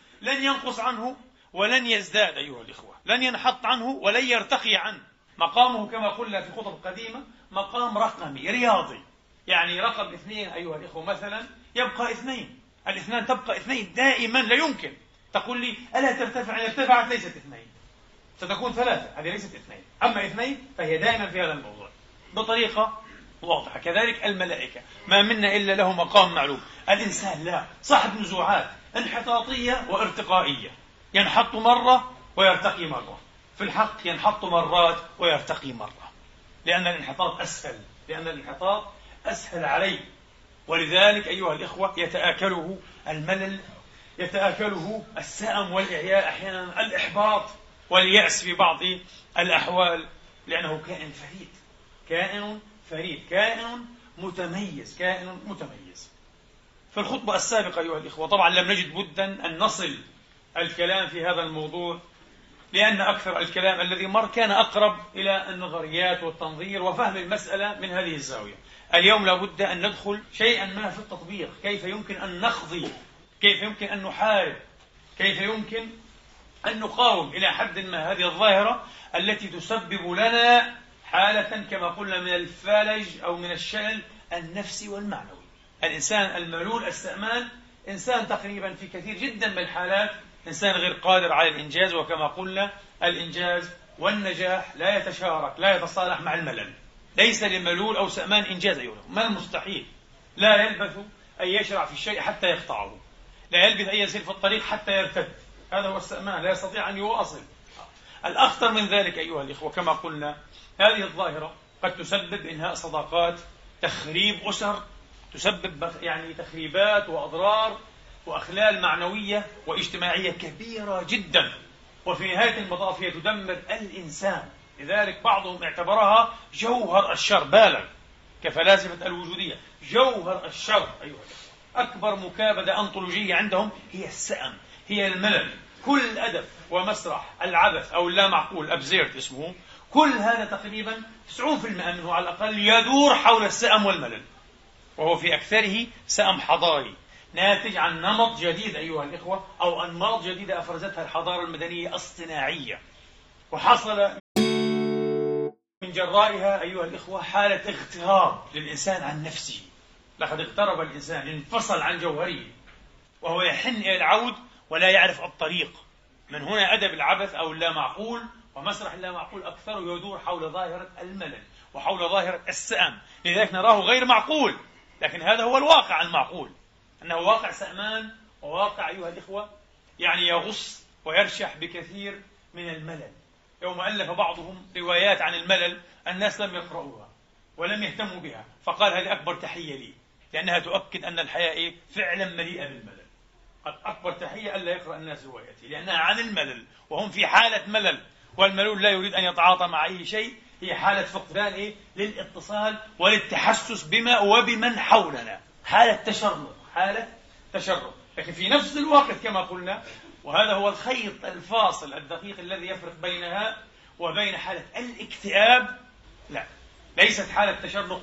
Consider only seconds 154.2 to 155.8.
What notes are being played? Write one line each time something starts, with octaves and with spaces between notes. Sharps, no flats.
D3 A3 F#4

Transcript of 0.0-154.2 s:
لن ينقص عنه ولن يزداد أيها الإخوة. لن ينحط عنه ولن يرتقي عنه. مقامه كما قلنا في خطب قديمة مقام رقمي رياضي. يعني رقم اثنين أيها الإخوة مثلا يبقى اثنين. الاثنان تبقى اثنين. دائما لا يمكن. تقول لي ألا ترتفع؟ إن ارتفعت ليست اثنين. ستكون ثلاثة. هذه ليست اثنين. أما اثنين فهي دائما في هذا الموضوع. بطريقة واضحة. كذلك الملائكة. ما منا إلا له مقام معلوم. الإنسان لا. صاحب نزوعات انحطاطية وارتقائية. ينحط مرة ويرتقي مرة. في الحق ينحط مرات ويرتقي مرة. لأن الانحطاط أسهل. لأن الانحطاط أسهل عليه ولذلك أيها الإخوة يتآكله الملل يتآكله السأم والإعياء أحيانا الإحباط واليأس في بعض الأحوال لأنه كائن فريد كائن فريد كائن متميز كائن متميز. في الخطبة السابقة أيها الإخوة طبعا لم نجد بدا أن نصل الكلام في هذا الموضوع لأن أكثر الكلام الذي مر كان أقرب إلى النظريات والتنظير وفهم المسألة من هذه الزاوية. اليوم لابد أن ندخل شيئا ما في التطبيق كيف يمكن أن نقضي كيف يمكن أن نحارب؟ كيف يمكن أن نقاوم إلى حد ما هذه الظاهرة التي تسبب لنا حالة كما قلنا من الفالج أو من الشلل النفسي والمعنوي. الإنسان الملول السأمان إنسان تقريبا في كثير جدا من الحالات إنسان غير قادر على الإنجاز وكما قلنا الإنجاز والنجاح لا يتشارك لا يتصالح مع الملل. ليس لملول أو سأمان إنجاز أيها ما المستحيل؟ لا يلبث أن يشرع في الشيء حتى يقطعه. لا يلبث أن يسير في الطريق حتى يرتد. هذا هو السأمان لا يستطيع أن يواصل. الأخطر من ذلك أيها الإخوة كما قلنا هذه الظاهرة قد تسبب إنهاء صداقات تخريب أسر تسبب يعني تخريبات وأضرار وأخلال معنوية واجتماعية كبيرة جدا. وفي نهاية المطاف هي تدمر الإنسان. لذلك بعضهم اعتبرها جوهر الشر بالغ كفلاسفة الوجودية. جوهر الشر أيها أكبر مكابدة أنطولوجية عندهم هي السأم هي الملل. كل أدب ومسرح العبث أو اللا معقول أبزيرت اسمه كل هذا تقريبا 90% منه على الأقل يدور حول السأم والملل. وهو في أكثره سأم حضاري ناتج عن نمط جديد أيها الإخوة أو أنماط جديدة أفرزتها الحضارة المدنية الصناعية. وحصل